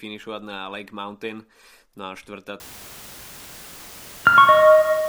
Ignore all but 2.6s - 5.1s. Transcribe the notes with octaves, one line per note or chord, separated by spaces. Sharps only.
F6
C#6
D#5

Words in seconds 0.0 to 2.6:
finišovať na Lake Mountain. No a štvrtá,